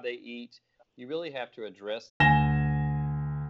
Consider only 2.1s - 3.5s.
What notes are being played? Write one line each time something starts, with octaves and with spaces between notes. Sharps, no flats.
D2 G#5 A#6 E7 G7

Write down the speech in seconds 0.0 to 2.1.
they eat. You really have to address